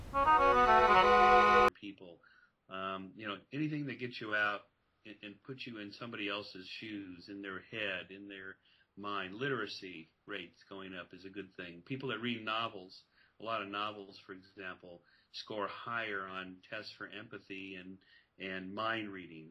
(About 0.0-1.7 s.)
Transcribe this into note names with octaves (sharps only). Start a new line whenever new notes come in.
C#4
D#4 F#4 B4 F#5
C#4
B3
A3
A3
G#3
F#3
G#3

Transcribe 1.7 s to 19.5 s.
people, um, you know, anything that gets you out and, and puts you in somebody else's shoes, in their head, in their mind. Literacy rates going up is a good thing. People that read novels, a lot of novels, for example, score higher on tests for empathy and and mind reading.